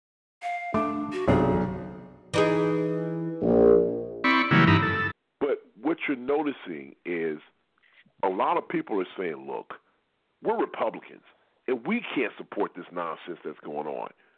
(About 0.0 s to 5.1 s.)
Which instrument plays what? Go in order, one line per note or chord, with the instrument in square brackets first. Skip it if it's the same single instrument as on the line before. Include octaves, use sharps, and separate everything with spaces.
[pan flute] F5
[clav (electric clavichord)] A3 [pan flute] D4 [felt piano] D6
[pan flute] F#4
[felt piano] B1 [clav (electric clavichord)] C3 F#3 D4 [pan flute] G#4
[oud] E3 D#4 G#4
[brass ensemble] A#1
[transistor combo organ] C4 E4 D5 B5 C#6
C#3 E3 F#3 G3 A#3 E4
G2 E3 D#4 E4 A#5 B5
A4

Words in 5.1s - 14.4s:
But what you're noticing is a lot of people are saying, look, we're Republicans, and we can't support this nonsense that's going on.